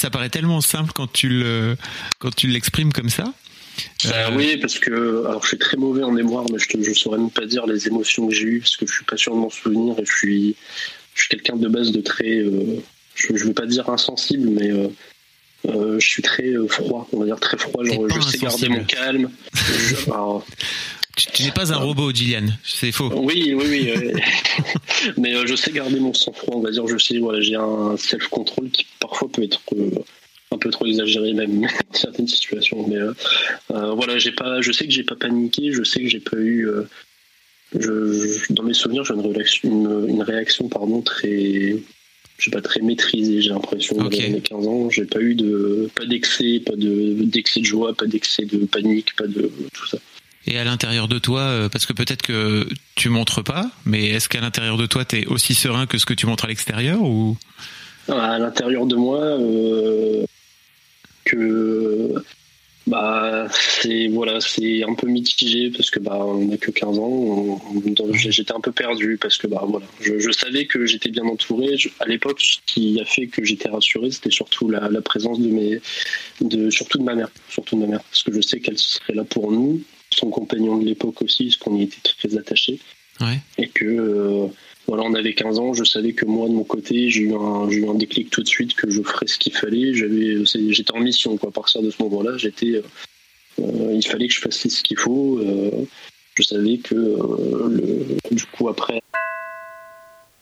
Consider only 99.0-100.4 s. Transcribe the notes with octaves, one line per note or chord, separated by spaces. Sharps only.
E5 C6 F#6 G#6 B6 E7